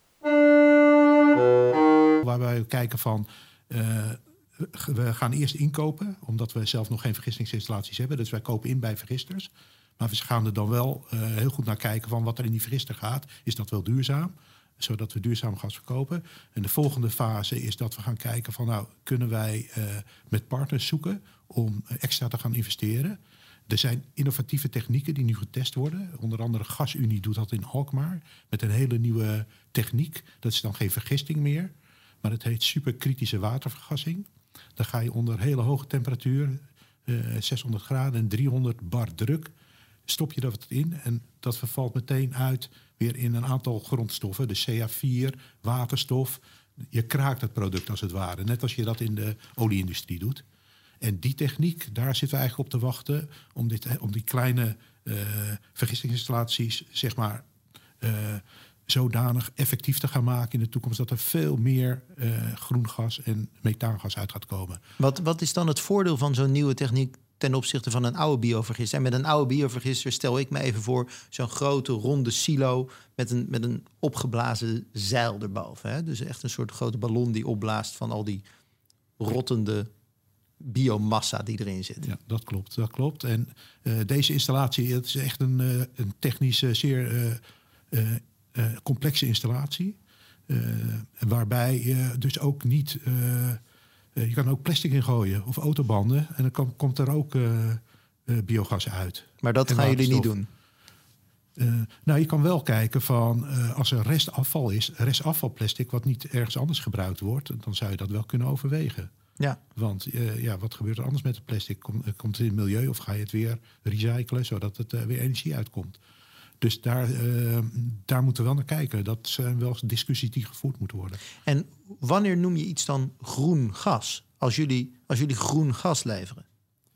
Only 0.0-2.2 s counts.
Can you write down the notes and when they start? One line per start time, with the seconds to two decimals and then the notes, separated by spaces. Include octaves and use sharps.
0.24 D4
1.34 B2
1.72 D#3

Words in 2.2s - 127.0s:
waar wij kijken van. We gaan eerst inkopen, omdat we zelf nog geen vergistingsinstallaties hebben. Dus wij kopen in bij vergisters. Maar we gaan er dan wel uh, heel goed naar kijken van wat er in die vergister gaat. Is dat wel duurzaam? Zodat we duurzaam gas verkopen. En de volgende fase is dat we gaan kijken van nou, kunnen wij met partners zoeken om extra te gaan investeren. Er zijn innovatieve technieken die nu getest worden. Onder andere GasUnie doet dat in Alkmaar met een hele nieuwe techniek. Dat is dan geen vergisting meer, maar het heet superkritische watervergassing. Dan ga je onder hele hoge temperatuur, eh, 600 graden en 300 bar druk, stop je dat in en dat vervalt meteen uit weer in een aantal grondstoffen. De CA4, waterstof. Je kraakt het product als het ware, net als je dat in de olieindustrie doet. En die techniek, daar zitten we eigenlijk op te wachten om, dit, om die kleine uh, vergistingsinstallaties, zeg maar, uh, zodanig effectief te gaan maken in de toekomst dat er veel meer groen gas en methaangas uit gaat komen. Wat, wat is dan het voordeel van zo'n nieuwe techniek ten opzichte van een oude biovergister. En met een oude biovergister stel ik me even voor zo'n grote ronde silo met een, met een opgeblazen zeil erboven. Hè? Dus echt een soort grote ballon die opblaast van al die rottende biomassa die erin zit. Ja, dat klopt. Dat klopt. En uh, deze installatie, het is echt een, uh, een technische, zeer uh, complexe installatie. waarbij je dus ook niet eh, je kan ook plastic in gooien of autobanden. En dan komt er ook uh, biogas uit. Maar dat gaan jullie niet doen? nou, je kan wel kijken van als er restafval is, restafvalplastic wat niet ergens anders gebruikt wordt, dan zou je dat wel kunnen overwegen. Ja. Want ja, wat gebeurt er anders met het plastic? Komt, komt het in het milieu of ga je het weer recyclen zodat het weer energie uitkomt? Dus daar, uh, daar moeten we wel naar kijken. Dat zijn wel discussies die gevoerd moeten worden. En wanneer noem je iets dan groen gas? Als jullie, als jullie groen gas leveren?